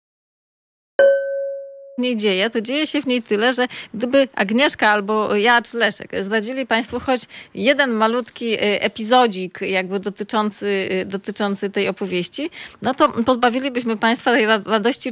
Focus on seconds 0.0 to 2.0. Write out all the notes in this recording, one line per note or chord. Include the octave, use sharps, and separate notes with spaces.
C#5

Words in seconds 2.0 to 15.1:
niej dzieje, to dzieje się w niej tyle, że gdyby Agnieszka albo ja czy Leszek zdradzili Państwu choć jeden malutki y, epizodzik jakby dotyczący, dotyczący tej opowieści, no to pozbawilibyśmy Państwa tej radości